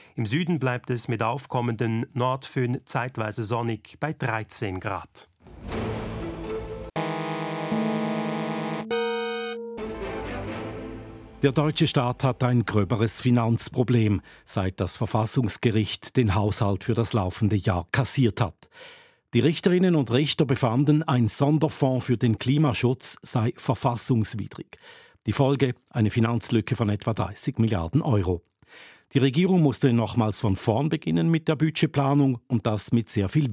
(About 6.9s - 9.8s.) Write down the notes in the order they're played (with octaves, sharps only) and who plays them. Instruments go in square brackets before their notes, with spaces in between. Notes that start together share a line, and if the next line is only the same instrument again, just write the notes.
[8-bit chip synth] D#3 E3 G#3
[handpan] A3
[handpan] A#4 [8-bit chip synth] F#5 D#6 G6